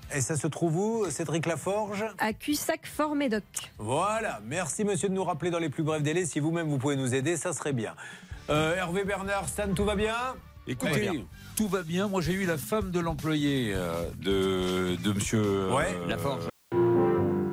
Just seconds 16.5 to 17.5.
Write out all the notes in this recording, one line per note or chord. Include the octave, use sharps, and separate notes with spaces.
F2 A#2 F3
F3
D3 G3 C4
G2 D3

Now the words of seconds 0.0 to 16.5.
Et ça se trouve où, Cédric Laforge? À Cussac Fort Médoc. Voilà, merci monsieur de nous rappeler dans les plus brefs délais. Si vous-même vous pouvez nous aider, ça serait bien. Euh, Hervé Bernard, Stan, tout va bien? Écoutez. Tout va bien. Moi, j'ai eu la femme de l'employé euh, de, de monsieur euh, Ouais, Laforge.